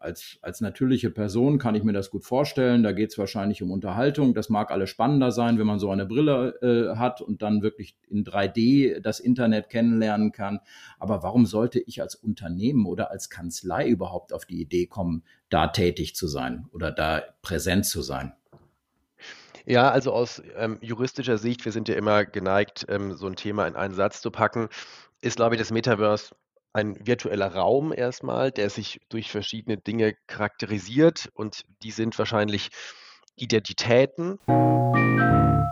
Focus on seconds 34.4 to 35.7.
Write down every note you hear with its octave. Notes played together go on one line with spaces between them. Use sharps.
B2 D#3 C#5 F5 G#5
A1 D6 A#6 D7
F5 E6 G6
D#2 A2 D3 F5 E6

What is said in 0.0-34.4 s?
Als, als natürliche Person kann ich mir das gut vorstellen. Da geht es wahrscheinlich um Unterhaltung. Das mag alles spannender sein, wenn man so eine Brille äh, hat und dann wirklich in 3D das Internet kennenlernen kann. Aber warum sollte ich als Unternehmen oder als Kanzlei überhaupt auf die Idee kommen, da tätig zu sein oder da präsent zu sein? Ja, also aus ähm, juristischer Sicht, wir sind ja immer geneigt, ähm, so ein Thema in einen Satz zu packen, ist, glaube ich, das Metaverse ein virtueller Raum erstmal, der sich durch verschiedene Dinge charakterisiert und die sind wahrscheinlich Identitäten.